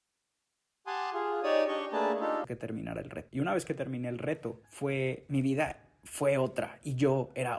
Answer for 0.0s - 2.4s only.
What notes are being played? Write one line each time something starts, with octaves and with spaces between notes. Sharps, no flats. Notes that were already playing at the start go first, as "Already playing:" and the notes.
G4 F#5 G#5 A5 C6 D#6
F4 G#4
D#4 G4 C#5 D5 D#6
D4 G4 D#5 C#6
A3 A#3 D4 G#4 B4 A5
D4 D#4 F4 G4 A4